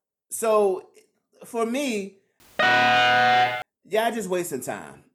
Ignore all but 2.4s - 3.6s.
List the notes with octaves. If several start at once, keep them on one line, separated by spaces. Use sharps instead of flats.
D#5 F#5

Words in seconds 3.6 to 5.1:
y'all just wasting time.